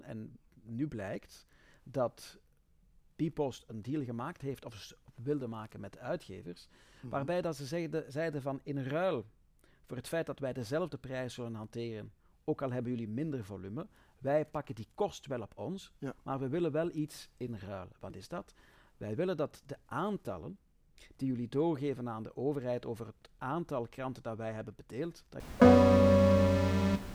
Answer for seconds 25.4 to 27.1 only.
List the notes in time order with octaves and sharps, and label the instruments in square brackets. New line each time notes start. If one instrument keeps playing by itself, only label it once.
[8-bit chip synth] F#2 G3 [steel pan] B3 [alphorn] C#5